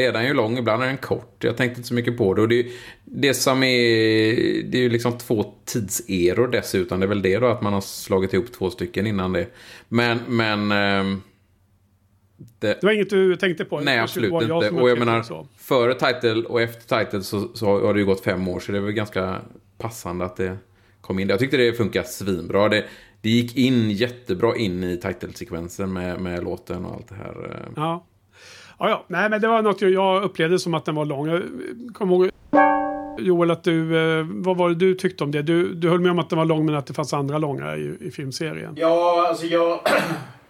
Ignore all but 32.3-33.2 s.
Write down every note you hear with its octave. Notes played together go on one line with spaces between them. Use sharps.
D4 C#5 G5